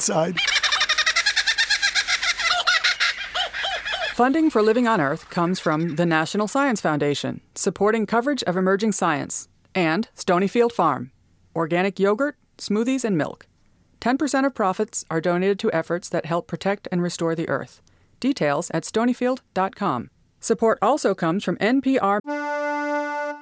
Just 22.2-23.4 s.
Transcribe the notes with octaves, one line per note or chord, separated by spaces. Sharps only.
D4